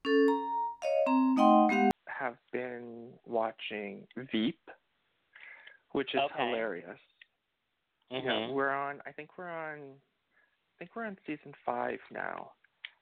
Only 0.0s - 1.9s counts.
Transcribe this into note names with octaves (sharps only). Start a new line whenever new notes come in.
C#4 A4
A#5
C#5 D#5 F5
C4 A#5
A3 D#4 D#5 F#5 G5 C6
G#3 B3 G4 F5 F#5